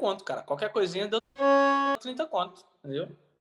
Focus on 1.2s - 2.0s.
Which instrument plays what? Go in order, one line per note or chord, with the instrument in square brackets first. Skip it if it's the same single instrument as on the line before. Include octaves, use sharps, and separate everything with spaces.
[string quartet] C#4 C#5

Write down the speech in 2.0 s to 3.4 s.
30 conto, entendeu?